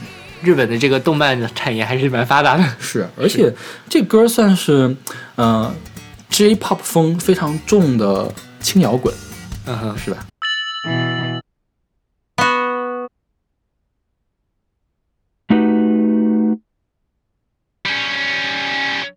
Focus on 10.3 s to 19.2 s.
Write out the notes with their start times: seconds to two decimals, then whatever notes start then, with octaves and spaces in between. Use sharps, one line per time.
10.42 E6 A6 F#7
10.85 B2 E3
12.38 B3 F#4
15.50 A3 D#4 F#4 G4 B4
17.86 G3 C#4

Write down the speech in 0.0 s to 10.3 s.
日本的这个动漫产业还是蛮发达的。是，而且这歌算是，呃，J-pop 风非常重的轻摇滚，嗯哼，是吧？